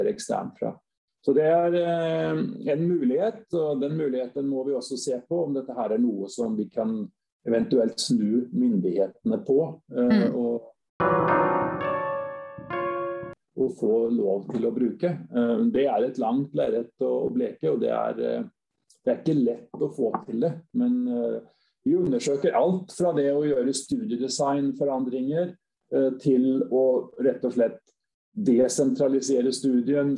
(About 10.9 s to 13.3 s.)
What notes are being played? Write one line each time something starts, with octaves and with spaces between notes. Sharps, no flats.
E3 F#3 G3 F4 B4
F#3 G3 C4 D4 D#4 F4
C#5 D5 A5
F4 C#5